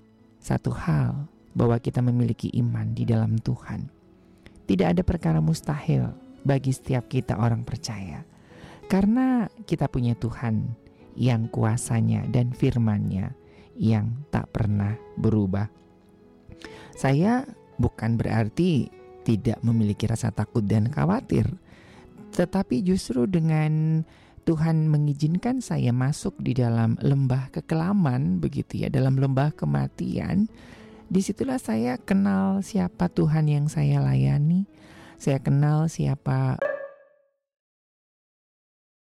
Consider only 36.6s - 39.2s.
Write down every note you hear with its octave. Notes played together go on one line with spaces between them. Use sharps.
C#5 D5